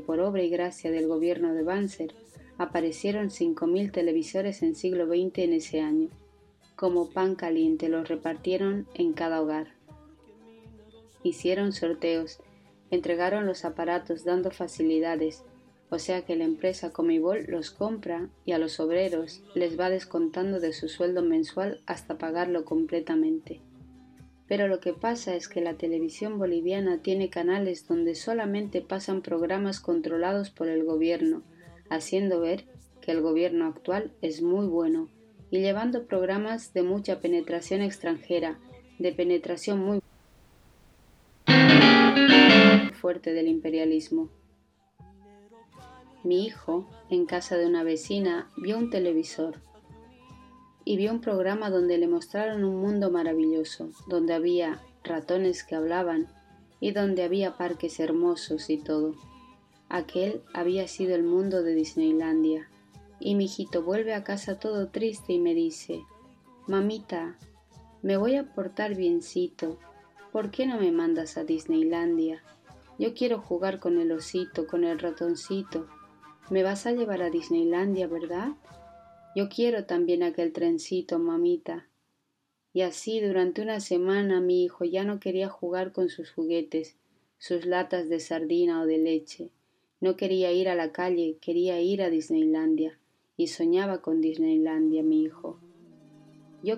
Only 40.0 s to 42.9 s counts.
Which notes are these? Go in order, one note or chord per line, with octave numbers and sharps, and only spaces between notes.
D#3 B3 C4
D3 F#3 A3 B3 C4 D#4
A#3 C#4 G4 G#4
C#4
C4 D4 F#4 A#4
G3 G#3 C#4 A4 C5 E5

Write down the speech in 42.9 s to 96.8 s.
fuerte del imperialismo. Mi hijo, en casa de una vecina, vio un televisor y vio un programa donde le mostraron un mundo maravilloso, donde había ratones que hablaban y donde había parques hermosos y todo. Aquel había sido el mundo de Disneylandia, y mi hijito vuelve a casa todo triste y me dice, Mamita, me voy a portar biencito, ¿por qué no me mandas a Disneylandia? Yo quiero jugar con el osito, con el ratoncito. ¿Me vas a llevar a Disneylandia, verdad? Yo quiero también aquel trencito, mamita. Y así durante una semana mi hijo ya no quería jugar con sus juguetes, sus latas de sardina o de leche. No quería ir a la calle, quería ir a Disneylandia y soñaba con Disneylandia, mi hijo. Yo